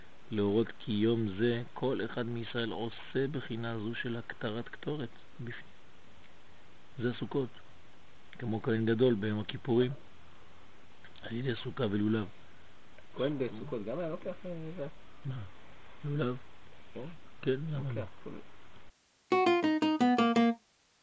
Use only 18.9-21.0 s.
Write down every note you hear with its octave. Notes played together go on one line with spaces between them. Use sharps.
F#4
F4
D#4
D#4
B3
A#3
A#3